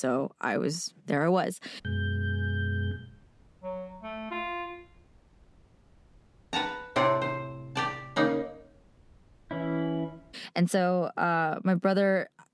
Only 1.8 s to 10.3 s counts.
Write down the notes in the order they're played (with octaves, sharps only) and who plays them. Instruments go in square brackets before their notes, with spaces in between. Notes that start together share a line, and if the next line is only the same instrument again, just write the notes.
[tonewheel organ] F#2 B2 G#3 G6
[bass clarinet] F#3
A3
F4
[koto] B4 F#5 A5 A#5
A2 C3 C4 D5 F#5
C5
G4 D5 A5
C#3 A#3 D#4
[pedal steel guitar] E3 C#4 E4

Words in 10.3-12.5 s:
and so uh, my brother,